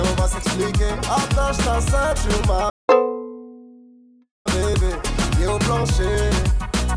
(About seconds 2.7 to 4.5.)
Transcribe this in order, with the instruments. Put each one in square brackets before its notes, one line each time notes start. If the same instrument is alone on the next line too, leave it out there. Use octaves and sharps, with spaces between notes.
[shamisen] B3 A4 C5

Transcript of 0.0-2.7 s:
on va s'expliquer. Attache ta ceinture ma